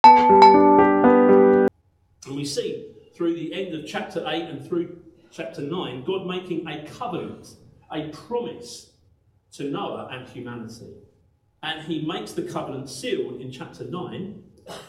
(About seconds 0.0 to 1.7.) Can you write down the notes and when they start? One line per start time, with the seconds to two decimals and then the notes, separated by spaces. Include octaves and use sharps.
0.04 B3 A5
0.29 G3
0.42 A5
0.54 D4
0.79 G4
1.04 B3
1.29 G3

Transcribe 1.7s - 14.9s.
And we see through the end of chapter 8 and through chapter 9, God making a covenant, a promise to Noah and humanity. And he makes the covenant sealed in chapter 9,